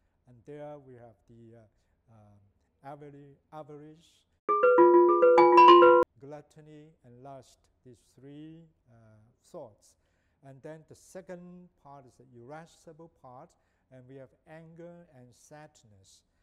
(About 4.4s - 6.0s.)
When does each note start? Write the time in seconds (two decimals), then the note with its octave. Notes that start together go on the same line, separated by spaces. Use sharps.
4.49 G#4
4.63 B4
4.78 F4
4.94 F4
5.09 G#4
5.22 B4
5.37 F4 G#5
5.52 F4
5.57 B5
5.68 F4 C6
5.82 B4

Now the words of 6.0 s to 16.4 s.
gluttony, and lust, these three uh, thoughts. And then the second part is the irascible part, and we have anger and sadness.